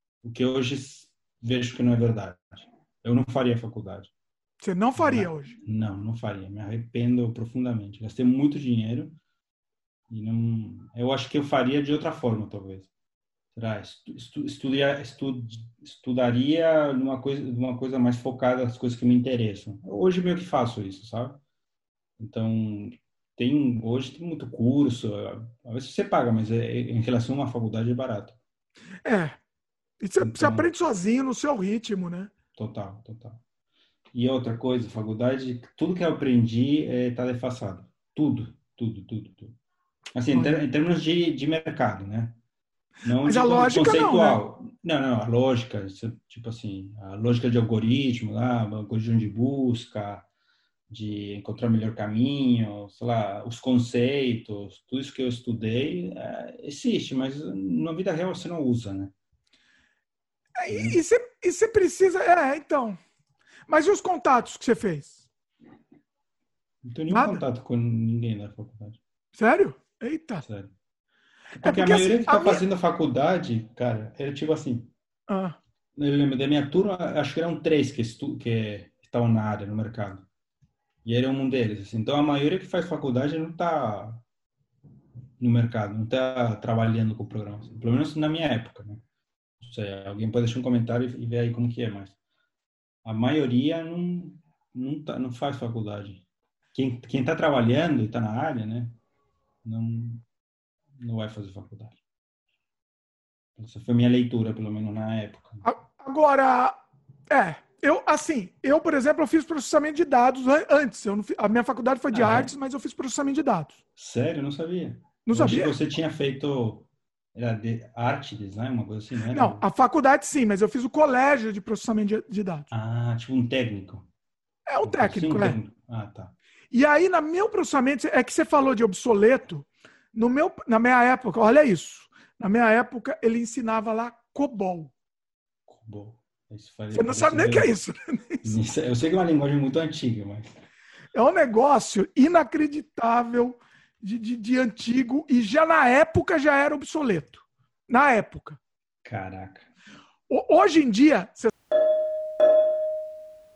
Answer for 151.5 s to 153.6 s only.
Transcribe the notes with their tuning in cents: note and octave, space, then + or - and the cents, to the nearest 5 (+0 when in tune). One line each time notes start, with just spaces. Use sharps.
D#5 +0
D#5 +0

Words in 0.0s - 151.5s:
O que hoje vejo que não é verdade. Eu não faria faculdade. Você não faria não, hoje? Não, não faria. Me arrependo profundamente. Gastei muito dinheiro e não. Eu acho que eu faria de outra forma, talvez. Será, estu, estudaria, estu, estudaria numa coisa, numa coisa mais focada nas coisas que me interessam. Hoje meio que faço isso, sabe? Então, tem, hoje tem muito curso, às vezes você paga, mas é, em relação a uma faculdade é barato. É. E você, então, você aprende sozinho no seu ritmo, né? Total, total. E outra coisa, faculdade, tudo que eu aprendi está é, defasado. Tudo, tudo, tudo, tudo. Assim, em, ter, em termos de, de mercado, né? Não Mas a lógica conceitual. não, né? Não, não, a lógica, tipo assim, a lógica de algoritmo, lá, algoritmo de busca, de encontrar o melhor caminho, sei lá, os conceitos, tudo isso que eu estudei é, existe, mas na vida real você não usa, né? É, e, você, e você precisa, é, então. Mas e os contatos que você fez? Não tenho nenhum Nada? contato com ninguém na faculdade. Sério? Eita. Sério. Porque, é porque a maioria assim, que está fazendo minha... faculdade, cara, era tipo assim. Ah. Eu lembro da minha turma, acho que eram três que, estu... que estavam na área, no mercado. E ele é um deles. Assim. Então a maioria que faz faculdade não está no mercado, não está trabalhando com programação. Pelo menos na minha época, né? Não sei, alguém pode deixar um comentário e ver aí como que é, mas a maioria não não, tá, não faz faculdade. Quem quem está trabalhando e está na área, né? Não não vai fazer faculdade. Essa foi minha leitura, pelo menos na época. Agora, é, eu, assim, eu, por exemplo, eu fiz processamento de dados antes. Eu a minha faculdade foi de ah, é? artes, é? mas eu fiz processamento de dados. Sério? Não sabia. Não sabia? Você tinha feito era de arte, design, uma coisa assim, não Não, a faculdade sim, mas eu fiz o colégio de processamento de, de dados. Ah, tipo um técnico. É um técnico, né? Técnico. Ah, tá. E aí, no meu processamento, é que você falou de obsoleto. No meu, na minha época, olha isso. Na minha época, ele ensinava lá COBOL. COBOL. Você não sabe nem o que é isso. Eu sei que é uma linguagem muito antiga, mas. É um negócio inacreditável de, de, de antigo e já na época já era obsoleto. Na época. Caraca. Hoje em dia, você